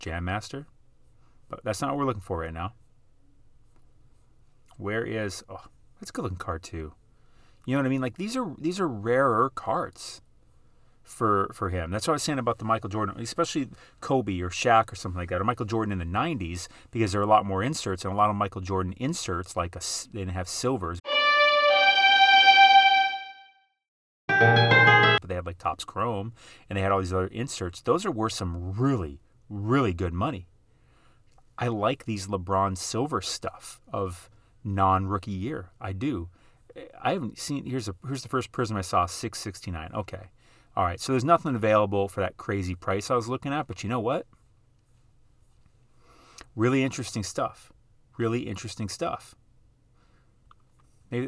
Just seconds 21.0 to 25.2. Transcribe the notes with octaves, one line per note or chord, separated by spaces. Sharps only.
D5
G5
G4
A#2
G#5
C5
G#4
E5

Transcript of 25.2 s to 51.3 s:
but they had like Topps Chrome, and they had all these other inserts. Those are worth some really really good money. I like these LeBron silver stuff of non-rookie year. I do. I haven't seen. Here's a here's the first prism I saw. Six sixty nine. Okay. All right. So there's nothing available for that crazy price I was looking at. But you know what? Really interesting stuff. Really interesting stuff. Maybe